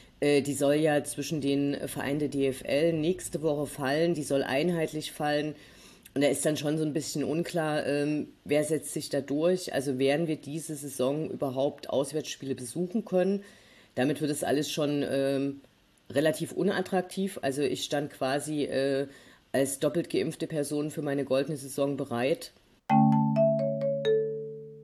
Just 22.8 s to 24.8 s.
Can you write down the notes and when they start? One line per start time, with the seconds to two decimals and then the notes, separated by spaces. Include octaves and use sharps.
22.90 D3 A3 C#4 G5
23.12 A5
23.36 E5
23.59 C#5
23.81 C#5
24.05 A4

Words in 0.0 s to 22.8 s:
äh, die soll ja zwischen den Vereinen der DFL nächste Woche fallen. Die soll einheitlich fallen. Und da ist dann schon so ein bisschen unklar, ähm, wer setzt sich da durch. Also werden wir diese Saison überhaupt Auswärtsspiele besuchen können? Damit wird es alles schon ähm, relativ unattraktiv. Also ich stand quasi äh, als doppelt geimpfte Person für meine goldene Saison bereit.